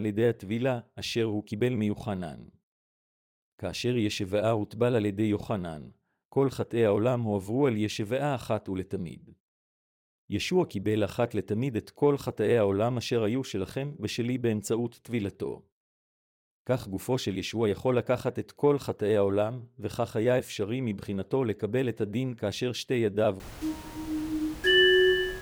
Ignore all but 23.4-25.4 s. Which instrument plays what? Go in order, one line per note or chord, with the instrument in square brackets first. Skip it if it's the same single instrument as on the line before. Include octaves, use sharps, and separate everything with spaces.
[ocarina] D#4
[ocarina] F#4 [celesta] G#6 A6 F#7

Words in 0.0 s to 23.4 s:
על ידי הטבילה, אשר הוא קיבל מיוחנן. כאשר ישבעה הוטבל על ידי יוחנן, כל חטאי העולם הועברו על ישבעה אחת ולתמיד. ישוע קיבל אחת לתמיד את כל חטאי העולם אשר היו שלכם ושלי באמצעות טבילתו. כך גופו של ישוע יכול לקחת את כל חטאי העולם, וכך היה אפשרי מבחינתו לקבל את הדין כאשר שתי ידיו